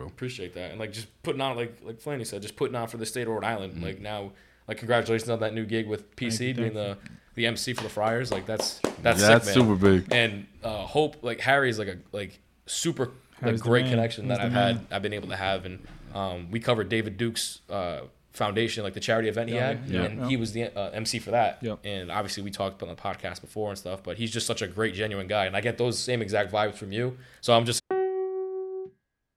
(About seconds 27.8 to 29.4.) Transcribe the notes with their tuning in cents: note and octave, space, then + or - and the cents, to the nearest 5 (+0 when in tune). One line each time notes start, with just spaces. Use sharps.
F#4 +40